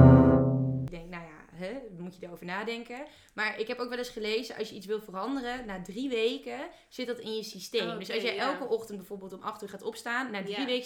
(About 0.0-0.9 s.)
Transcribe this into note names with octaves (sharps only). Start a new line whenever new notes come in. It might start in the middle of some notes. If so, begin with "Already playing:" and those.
Already playing: E2 C3